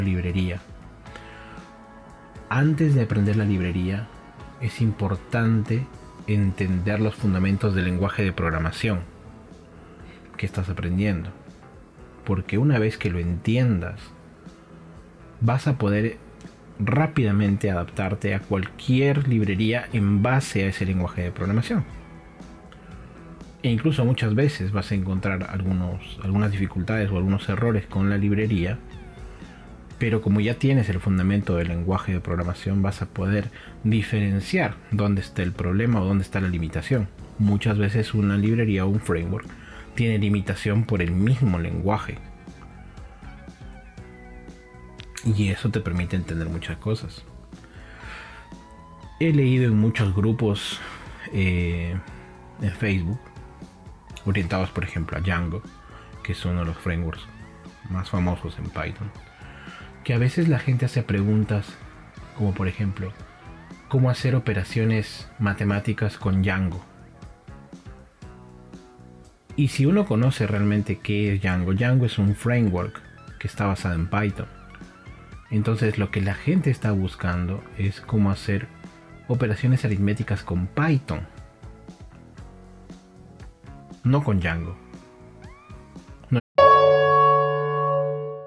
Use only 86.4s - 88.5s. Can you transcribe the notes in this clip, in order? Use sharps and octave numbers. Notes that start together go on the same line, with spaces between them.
D3 C#5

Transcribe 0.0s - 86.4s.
librería antes de aprender la librería, es importante entender los fundamentos del lenguaje de programación que estás aprendiendo. Porque una vez que lo entiendas, vas a poder rápidamente adaptarte a cualquier librería en base a ese lenguaje de programación. E incluso muchas veces vas a encontrar algunos, algunas dificultades o algunos errores con la librería pero como ya tienes el fundamento del lenguaje de programación vas a poder diferenciar dónde está el problema o dónde está la limitación. Muchas veces una librería o un framework tiene limitación por el mismo lenguaje. Y eso te permite entender muchas cosas. He leído en muchos grupos eh, en Facebook, orientados por ejemplo a Django, que es uno de los frameworks más famosos en Python que a veces la gente hace preguntas como por ejemplo, ¿cómo hacer operaciones matemáticas con Django? Y si uno conoce realmente qué es Django, Django es un framework que está basado en Python. Entonces lo que la gente está buscando es cómo hacer operaciones aritméticas con Python. No con Django. No